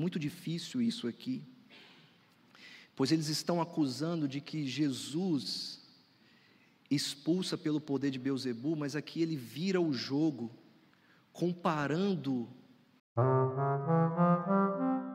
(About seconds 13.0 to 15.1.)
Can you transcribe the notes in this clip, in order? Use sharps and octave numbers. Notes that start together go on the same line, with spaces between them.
A#2
C3
C#3
E3
F3
G3
C4